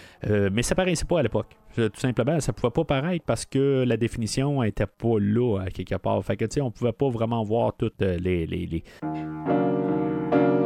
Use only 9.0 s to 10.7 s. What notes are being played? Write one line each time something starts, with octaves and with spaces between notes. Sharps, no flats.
D#2
C#3 F#3 A#3 D4
D#2
C#3 F#3 A#3 D4